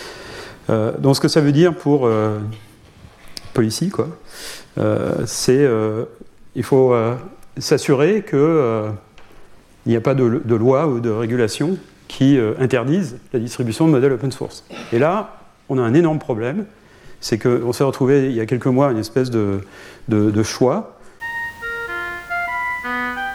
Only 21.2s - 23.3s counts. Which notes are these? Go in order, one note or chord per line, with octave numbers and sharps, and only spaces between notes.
A#5
A#4
F4
F5
B5
B3
G5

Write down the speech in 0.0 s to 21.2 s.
Euh, donc ce que ça veut dire pour Policy, quoi, c'est il faut s'assurer qu'il n'y a pas de, loi ou de régulation qui interdisent la distribution de modèles open source. Et là, on a un énorme problème, c'est qu'on s'est retrouvé il y a quelques mois une espèce de choix